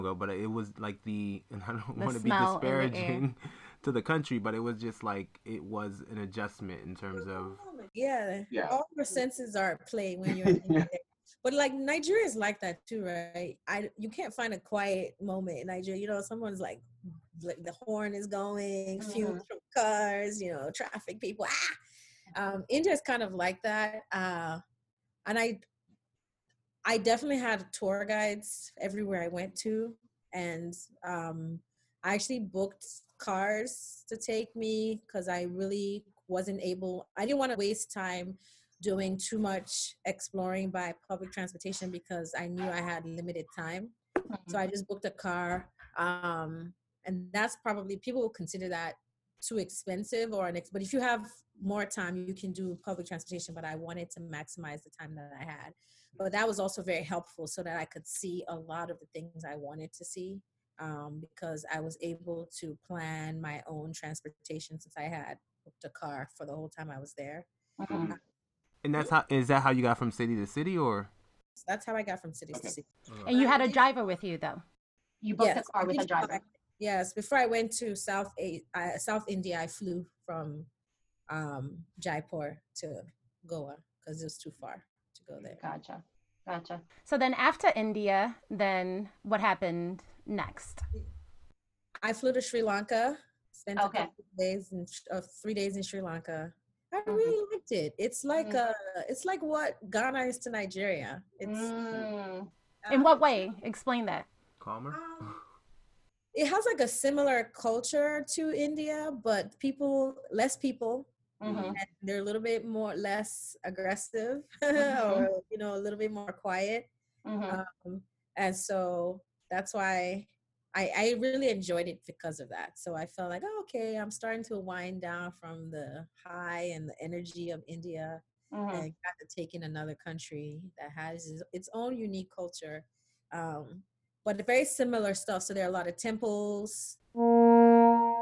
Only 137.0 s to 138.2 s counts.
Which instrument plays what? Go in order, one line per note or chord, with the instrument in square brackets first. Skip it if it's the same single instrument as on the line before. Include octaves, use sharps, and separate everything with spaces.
[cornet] A#3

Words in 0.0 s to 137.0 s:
ago, but it was like the and I don't The want to be smell in the air. disparaging to the country, but it was just like it was an adjustment in terms of Yeah, Yeah. all your senses are at play when you're in there. But like Nigeria is like that too, right? I you can't find a quiet moment in Nigeria. You know, someone's like, like the horn is going, fumes from cars, you know, traffic people. Ah, um, India is kind of like that, uh, and I, I definitely had tour guides everywhere I went to, and um, I actually booked cars to take me because I really wasn't able. I didn't want to waste time doing too much exploring by public transportation because I knew I had limited time. So I just booked a car, um, and that's probably people will consider that too expensive or an ex- but if you have more time you can do public transportation but i wanted to maximize the time that i had but that was also very helpful so that i could see a lot of the things i wanted to see um, because i was able to plan my own transportation since i had booked a car for the whole time i was there Mhm. and that's how is that how you got from city to city or so that's how i got from city Okay. to city And you had a driver with you, though. You booked Yes, a car with a driver. fly- Yes, before I went to South A- uh, South India, I flew from um, Jaipur to Goa because it was too far to go there. Gotcha. Gotcha. So then after India, then what happened next? I flew to Sri Lanka, spent Okay. a couple of days in uh, three days in Sri Lanka. I Mhm. really liked it. It's like Mhm. uh, it's like what Ghana is to Nigeria. It's Mm. In what way? Explain that. calmer Um, it has like a similar culture to India, but people less people Mhm. and they're a little bit more less aggressive Mhm. or you know a little bit more quiet Mhm. um, and so that's why I, I really enjoyed it because of that so i felt like oh, okay i'm starting to wind down from the high and the energy of india Mhm. and got to take in another country that has its- its own unique culture um, but very similar stuff so there are a lot of temples